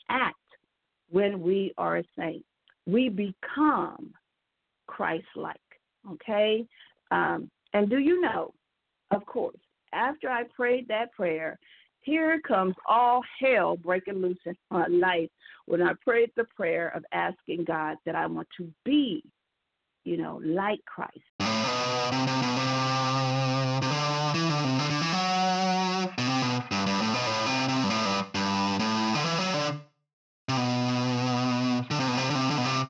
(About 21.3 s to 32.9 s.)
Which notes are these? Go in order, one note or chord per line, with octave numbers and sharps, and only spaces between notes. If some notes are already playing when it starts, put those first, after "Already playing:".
G2
A2
C3
B2
C3
C3
B2
C3
C3
D3
E3
D3
C3
D3
D3
E3
F#3
B2
C3
B2
G2
G2
A2
B2
A2
C3
C3
G2
A2
G2
G2
A2
D3
E3
F#3
D3
C3
B2
D3
C3
B2
C3
D3
C3
D3
B2
C3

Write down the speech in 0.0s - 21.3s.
act when we are saint we become Christ like. Okay? Um, and do you know, of course, after I prayed that prayer, here comes all hell breaking loose in my life when I prayed the prayer of asking God that I want to be, you know, like Christ.